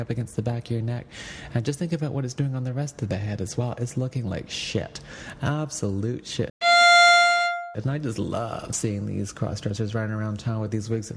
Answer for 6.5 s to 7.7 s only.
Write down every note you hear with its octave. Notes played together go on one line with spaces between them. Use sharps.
F5